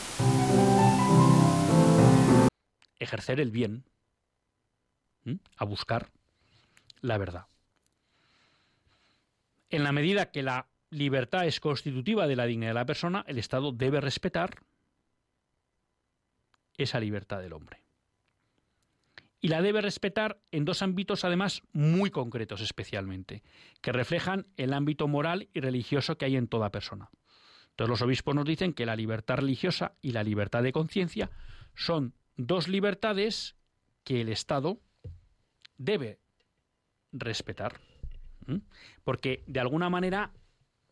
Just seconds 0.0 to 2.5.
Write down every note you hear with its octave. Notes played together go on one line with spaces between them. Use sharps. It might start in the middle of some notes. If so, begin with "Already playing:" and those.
C2
F#5
B2 G3 C4
G5
C2 A5
B5
C3 E3 G3
C6
G2
E3 A3 C4
C2
B2 A3 C4